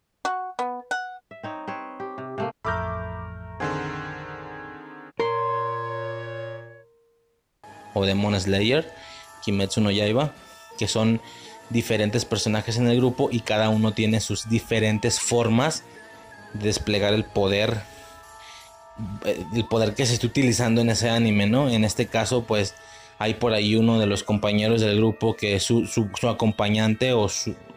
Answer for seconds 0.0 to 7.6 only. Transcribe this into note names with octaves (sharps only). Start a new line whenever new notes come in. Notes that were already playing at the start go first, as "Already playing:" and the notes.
F#4
B3
F#5
E5
C4 D#4 C#5
C4 B4 C#5
G4
C3
C3 A3 A#3
A1 F2 A3 A#4 B5 D6 G6
D3 D#3 C4 G#4 F#5 C6
A#2 A#4 C#5 C6